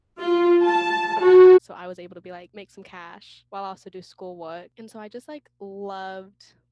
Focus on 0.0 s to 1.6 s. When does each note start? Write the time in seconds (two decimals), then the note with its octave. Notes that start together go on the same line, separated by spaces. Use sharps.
0.19 F4
0.64 A5
1.20 F#4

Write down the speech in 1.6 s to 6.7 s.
So I was able to be like, make some cash while also also do schoolwork. And so I just like loved